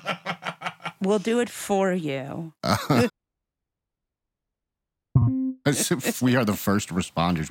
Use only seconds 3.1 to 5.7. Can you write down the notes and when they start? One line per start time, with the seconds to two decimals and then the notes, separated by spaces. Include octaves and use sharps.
5.15 C3
5.21 A#2
5.27 C4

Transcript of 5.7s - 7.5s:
we are the first responders.